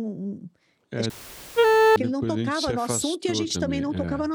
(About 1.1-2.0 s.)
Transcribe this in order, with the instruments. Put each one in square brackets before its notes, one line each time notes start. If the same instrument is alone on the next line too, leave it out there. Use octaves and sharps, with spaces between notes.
[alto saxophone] A#4
A4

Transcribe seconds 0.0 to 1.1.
não- É, acho